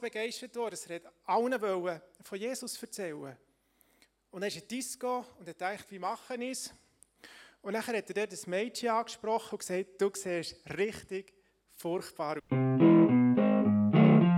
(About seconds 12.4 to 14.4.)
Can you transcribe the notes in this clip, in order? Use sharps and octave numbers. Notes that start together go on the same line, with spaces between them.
C3
E3 G#3
B2
G#3 C4
G#2
D#3 F#3 A3
F3